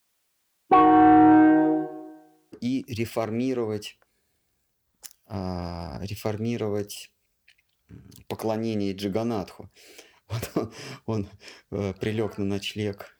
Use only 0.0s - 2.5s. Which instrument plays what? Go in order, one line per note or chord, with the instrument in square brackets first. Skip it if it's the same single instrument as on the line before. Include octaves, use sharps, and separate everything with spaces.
[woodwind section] D#3 D#4 [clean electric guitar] F#4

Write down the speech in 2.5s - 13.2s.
и реформировать, а, реформировать поклонение Джаганатху, вот он, он э, прилег на ночлег